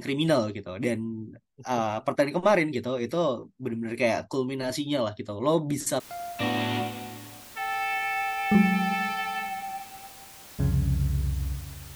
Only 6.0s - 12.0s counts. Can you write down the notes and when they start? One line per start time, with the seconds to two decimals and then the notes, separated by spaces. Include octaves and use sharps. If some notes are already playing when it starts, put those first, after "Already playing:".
6.11 F5
6.40 A2 B3 D4 F#4 A#6
7.58 A4 G5
8.51 F#3 G#3
10.59 C2 F2 C#3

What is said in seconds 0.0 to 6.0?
kriminal gitu dan uh, pertandingan kemarin gitu itu benar-benar kayak kulminasinya lah gitu lo bisa